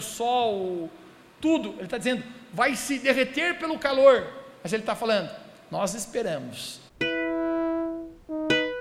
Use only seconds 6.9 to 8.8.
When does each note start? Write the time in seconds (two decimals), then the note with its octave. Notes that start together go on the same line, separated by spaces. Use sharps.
7.01 E4 B4
8.29 D#4
8.50 B4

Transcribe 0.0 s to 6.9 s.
sol, tudo. Ele está dizendo, vai se derreter pelo calor, mas ele está falando: nós esperamos